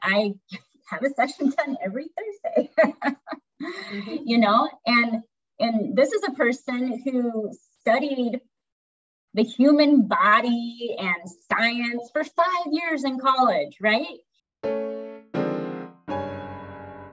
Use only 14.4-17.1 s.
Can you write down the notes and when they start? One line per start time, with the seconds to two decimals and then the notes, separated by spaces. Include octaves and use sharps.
14.63 A3 C#4 A4 C#5
15.34 D3 D#3 F3 G#3 C4 D4
16.08 F#1 G2 C#5 G#5